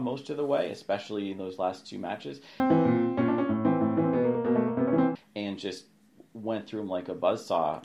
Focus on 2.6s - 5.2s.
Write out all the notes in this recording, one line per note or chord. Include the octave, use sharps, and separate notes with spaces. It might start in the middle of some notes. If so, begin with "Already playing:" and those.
Already playing: C4
E3
A#2
A#2 C#4
D4
C#4
A2
E3 C4
A2
E3
C4
B2 B3
A#3
A#3
B2 A#3
A3
A#3
C3 B3
C#4
E3
C4